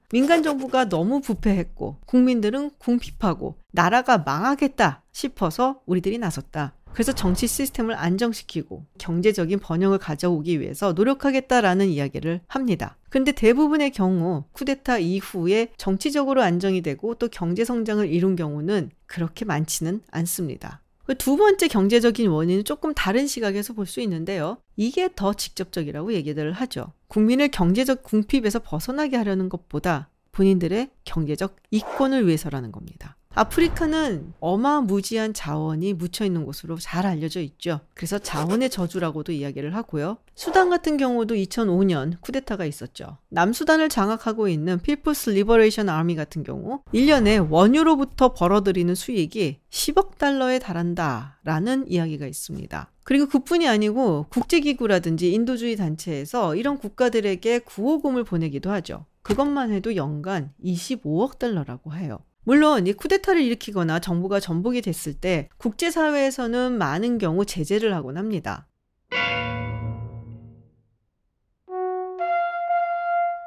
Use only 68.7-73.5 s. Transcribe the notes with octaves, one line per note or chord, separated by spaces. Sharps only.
A1 D#2 A#2 B4 C#5 F5
F#4
F5
F5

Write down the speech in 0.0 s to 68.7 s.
민간 정부가 너무 부패했고 국민들은 궁핍하고 나라가 망하겠다 싶어서 우리들이 나섰다. 그래서 정치 시스템을 안정시키고 경제적인 번영을 가져오기 위해서 노력하겠다라는 이야기를 합니다. 그런데 대부분의 경우 쿠데타 이후에 정치적으로 안정이 되고 또 경제 성장을 이룬 경우는 그렇게 많지는 않습니다. 그두 번째 경제적인 원인은 조금 다른 시각에서 볼 수 있는데요. 이게 더 직접적이라고 얘기를 하죠. 국민을 경제적 궁핍에서 벗어나게 하려는 것보다 본인들의 경제적 이권을 위해서라는 겁니다. 아프리카는 어마무지한 자원이 묻혀 있는 곳으로 잘 알려져 있죠. 그래서 자원의 저주라고도 이야기를 하고요. 수단 같은 경우도 2005년 쿠데타가 있었죠. 남수단을 장악하고 있는 People's Liberation Army 같은 경우 1년에 원유로부터 벌어들이는 수익이 10억 달러에 달한다라는 이야기가 있습니다. 그리고 그뿐이 아니고 국제기구라든지 인도주의 단체에서 이런 국가들에게 구호금을 보내기도 하죠. 그것만 해도 연간 25억 달러라고 해요. 물론 이 쿠데타를 일으키거나 정부가 전복이 됐을 때 국제사회에서는 많은 경우 제재를 하곤 합니다.